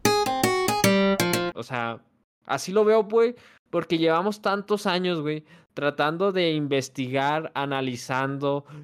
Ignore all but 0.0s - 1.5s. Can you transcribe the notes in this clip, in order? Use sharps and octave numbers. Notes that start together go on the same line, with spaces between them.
G#4
C4
F#4
G#4
G3
F3
F3